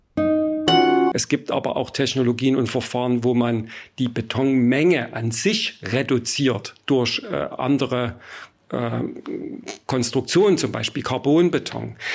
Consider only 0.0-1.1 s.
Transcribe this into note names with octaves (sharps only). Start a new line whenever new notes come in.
D#4
C#4 F4 F#4 F#5